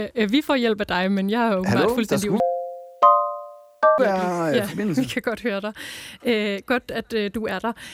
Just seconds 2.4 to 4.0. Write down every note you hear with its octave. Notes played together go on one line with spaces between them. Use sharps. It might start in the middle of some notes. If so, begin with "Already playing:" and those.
Already playing: C5 F5
D5 F5 C6 D#6
D#5 A5 D6 G6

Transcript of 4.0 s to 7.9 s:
være ja, forbindelse. vi kan godt høre dig. Uh, godt, at uh, du er der.